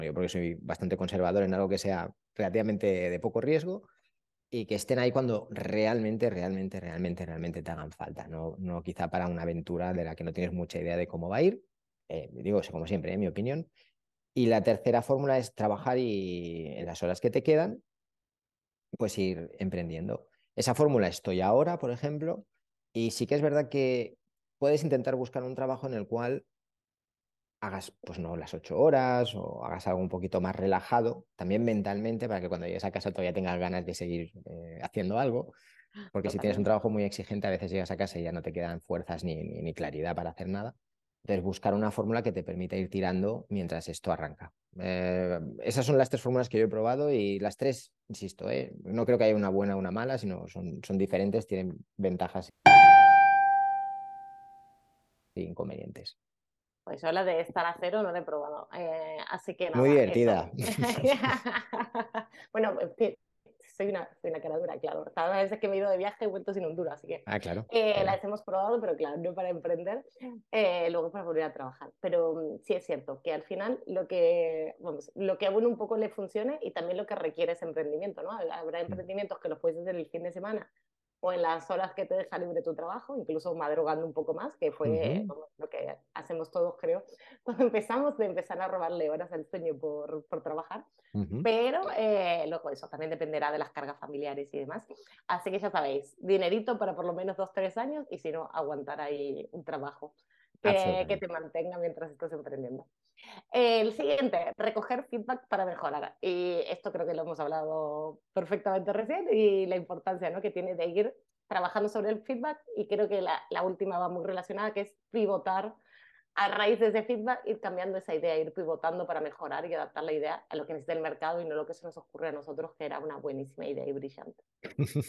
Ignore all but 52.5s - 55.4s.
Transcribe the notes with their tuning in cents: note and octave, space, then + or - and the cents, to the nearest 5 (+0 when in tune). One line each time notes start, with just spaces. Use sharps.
G5 +10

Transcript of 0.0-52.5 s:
Yo porque soy bastante conservador en algo que sea relativamente de poco riesgo y que estén ahí cuando realmente, realmente, realmente, realmente te hagan falta. No, no quizá para una aventura de la que no tienes mucha idea de cómo va a ir. Eh, digo, como siempre, en mi opinión. Y la tercera fórmula es trabajar y en las horas que te quedan, pues ir emprendiendo. Esa fórmula estoy ahora, por ejemplo, y sí que es verdad que puedes intentar buscar un trabajo en el cual hagas, pues no, las ocho horas o hagas algo un poquito más relajado, también mentalmente, para que cuando llegues a casa todavía tengas ganas de seguir eh, haciendo algo. Porque si tienes un trabajo muy exigente, a veces llegas a casa y ya no te quedan fuerzas ni, ni claridad para hacer nada. Entonces, buscar una fórmula que te permita ir tirando mientras esto arranca. Eh, esas son las tres fórmulas que yo he probado y las tres, insisto, eh, no creo que haya una buena o una mala, sino son, son diferentes, tienen ventajas